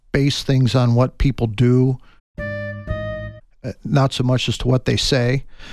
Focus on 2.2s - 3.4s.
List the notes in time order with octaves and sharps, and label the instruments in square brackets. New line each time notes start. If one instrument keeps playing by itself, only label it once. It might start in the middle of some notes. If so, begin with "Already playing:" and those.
[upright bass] G#2 [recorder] D5
[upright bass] A1 G#2 [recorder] D#5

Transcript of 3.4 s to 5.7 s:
uh, not so much as to what they say.